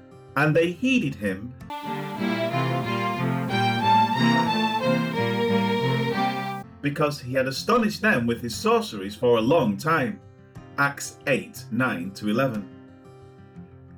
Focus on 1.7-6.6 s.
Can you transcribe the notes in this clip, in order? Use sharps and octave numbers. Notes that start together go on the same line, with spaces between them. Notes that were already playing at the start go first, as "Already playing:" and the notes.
Already playing: D4
D3 G3 A#3
A#2 G3 A#3 E4
C3 E3 A3 F4
A#2 G3 A#3 F4
C3 F3 A3
A#2 G3 A#3 G5
A2 G3 A#3 A5
C3 E3 A#3 A#5
A#2 A3 A5
C3 E3 A#3 C5
A#2 G3 A#3 A#4
A2 G3 A#3
C3 F3 A3
C3 G3 A#3 G4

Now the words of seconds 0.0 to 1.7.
And they heeded him